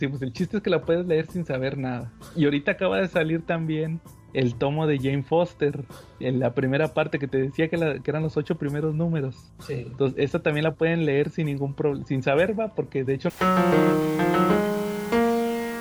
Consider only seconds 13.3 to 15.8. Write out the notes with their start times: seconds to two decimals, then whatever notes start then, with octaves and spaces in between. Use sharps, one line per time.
13.41 F#3
13.57 F3
13.72 D#3
14.19 F3
14.34 F#3
14.50 G#3
15.12 A#3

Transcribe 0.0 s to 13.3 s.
decimos, el chiste es que la puedes leer sin saber nada. Y ahorita acaba de salir también el tomo de Jane Foster, en la primera parte que te decía que, la- que eran los ocho primeros números. sí, Entonces, esta también la pueden leer sin ningún problema, sin saber, va, porque de hecho